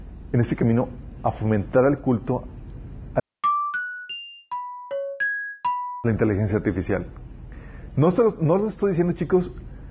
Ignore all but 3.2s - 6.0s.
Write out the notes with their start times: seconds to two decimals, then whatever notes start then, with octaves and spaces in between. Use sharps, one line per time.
3.44 D6
3.74 F#6
4.09 F7
4.51 B5
4.91 C#5
5.20 G#6
5.65 B5